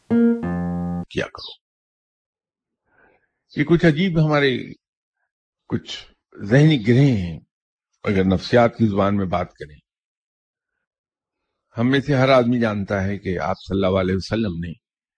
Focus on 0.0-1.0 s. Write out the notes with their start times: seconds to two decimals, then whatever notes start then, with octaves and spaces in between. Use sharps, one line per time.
0.11 A#3
0.43 F2